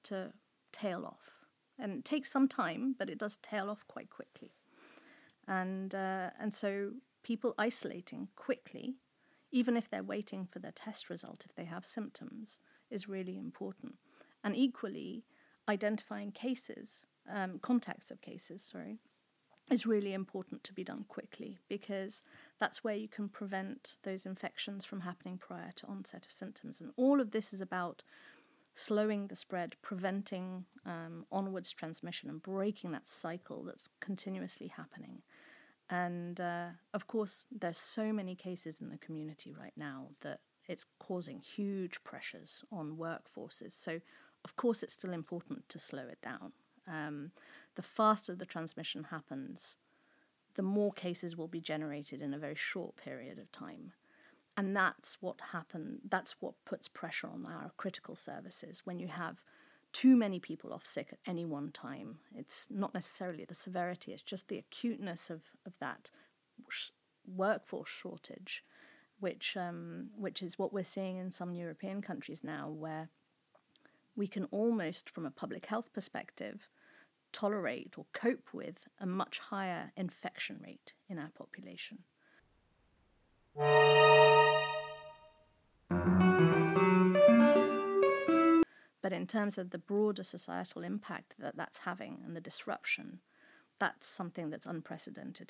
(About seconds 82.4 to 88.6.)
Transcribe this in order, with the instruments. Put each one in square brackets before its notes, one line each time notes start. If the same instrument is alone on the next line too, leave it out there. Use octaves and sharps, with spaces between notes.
[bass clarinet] D3 [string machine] D#5 A#5
[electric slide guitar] F2
F#2
F#4
E3
G4
F#3
D5
A#3
D4
G4
C#5
E4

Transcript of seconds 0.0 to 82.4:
to tail off and it takes some time but it does tail off quite quickly and uh, and so people isolating quickly, even if they're waiting for their test result if they have symptoms, is really important. And equally, identifying cases, um, contacts of cases, sorry, is really important to be done quickly because that's where you can prevent those infections from happening prior to onset of symptoms. And all of this is about slowing the spread, preventing um, onwards transmission, and breaking that cycle that's continuously happening. And uh, of course, there's so many cases in the community right now that it's causing huge pressures on workforces. So, of course, it's still important to slow it down. Um, the faster the transmission happens, the more cases will be generated in a very short period of time. And that's what happen. That's what puts pressure on our critical services when you have too many people off sick at any one time. It's not necessarily the severity, it's just the acuteness of, of that sh- workforce shortage, which, um, which is what we're seeing in some European countries now, where we can almost, from a public health perspective, tolerate or cope with a much higher infection rate in our population.